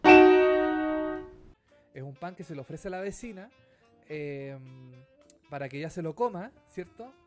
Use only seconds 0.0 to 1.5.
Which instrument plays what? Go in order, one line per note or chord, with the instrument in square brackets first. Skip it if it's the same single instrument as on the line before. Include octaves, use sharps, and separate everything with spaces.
[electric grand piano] D#4 F#4 A5 D7 E7